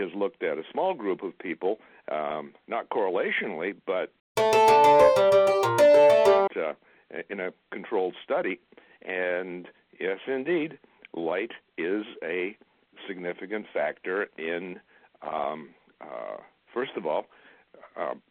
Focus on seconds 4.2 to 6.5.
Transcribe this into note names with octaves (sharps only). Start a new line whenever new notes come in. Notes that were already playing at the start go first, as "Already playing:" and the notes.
A3
A4
D3
D4
C5
G3
G3
G4
A#2
D4
A4
A3
G3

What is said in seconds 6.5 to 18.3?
uh, in a controlled study, and yes, indeed, light is a significant factor in, um, uh, first of all, uh,